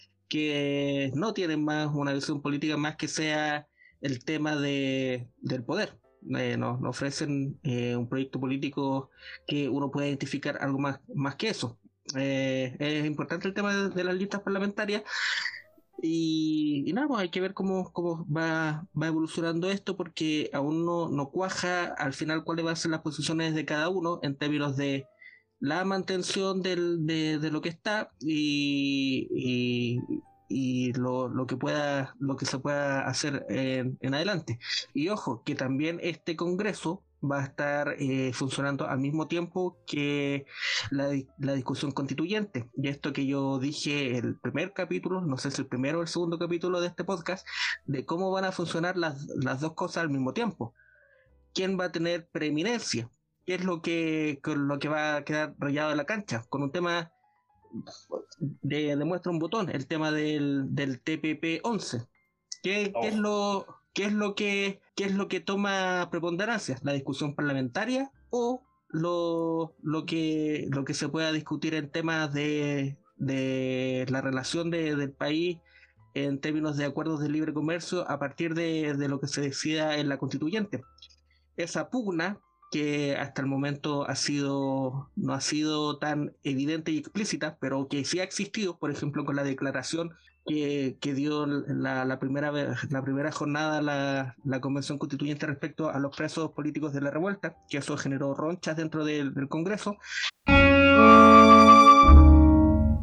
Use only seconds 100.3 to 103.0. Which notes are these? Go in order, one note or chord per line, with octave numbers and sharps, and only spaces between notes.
F2 C#4 D#4
A3 D6
F#1 D2 D#4